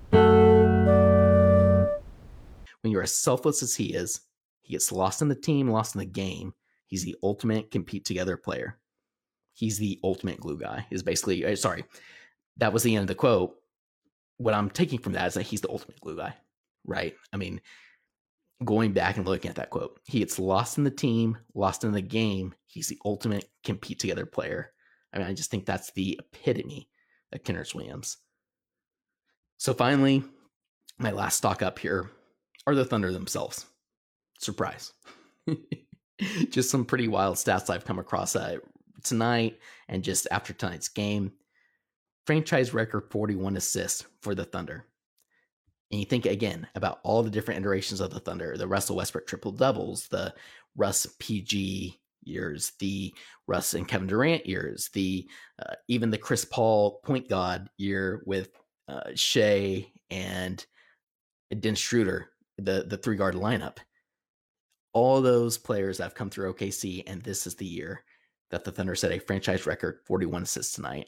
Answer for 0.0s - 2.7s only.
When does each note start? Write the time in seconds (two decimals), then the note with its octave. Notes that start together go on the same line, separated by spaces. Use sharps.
0.13 F#2 A3 F#4 A4
0.86 D5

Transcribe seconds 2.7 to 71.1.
When you're as selfless as he is, he gets lost in the team, lost in the game. He's the ultimate compete together player. He's the ultimate glue guy. Is basically uh, sorry, that was the end of the quote what I'm taking from that is that he's the ultimate glue guy, right? I mean, going back and looking at that quote, he gets lost in the team, lost in the game. He's the ultimate compete together player. I mean, I just think that's the epitome of Kenrich Williams. So finally, my last stock up here are the Thunder themselves. Surprise. just some pretty wild stats I've come across uh, tonight and just after tonight's game franchise record 41 assists for the Thunder. And you think again about all the different iterations of the Thunder, the Russell Westbrook triple doubles, the Russ PG years, the Russ and Kevin Durant years, the uh, even the Chris Paul point guard year with uh, Shai and Dennis Schroeder, the the three guard lineup. All those players have come through OKC, and this is the year that the Thunder set a franchise record 41 assists tonight.